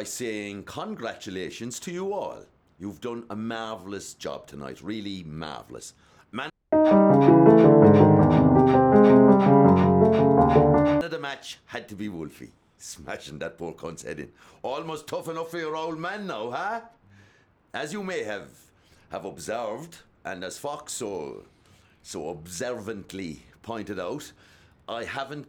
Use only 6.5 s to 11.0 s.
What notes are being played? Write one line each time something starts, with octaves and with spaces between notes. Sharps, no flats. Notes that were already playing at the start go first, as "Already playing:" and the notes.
D#4
G3
C#3
E3
A3
D3
G#2
D#3
E2
C3
G4
C4
G#3
C3
G3
C#3
F#2
C#3
A3
C#3
D#2
D3
D4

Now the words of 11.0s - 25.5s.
of the match had to be Wolfie, smashing that poor cunt's head in. Almost tough enough for your old man now, huh? As you may have have observed, and as Fox so so observantly pointed out, I haven't